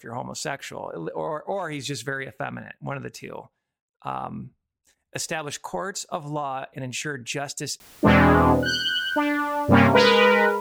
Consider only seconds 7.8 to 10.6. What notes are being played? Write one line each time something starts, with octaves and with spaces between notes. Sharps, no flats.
E2 B2 E3 G#3 C4 D4
F#6 G6
D4
G2 C3 G3 A#3 C#4
G#3 A#4 B4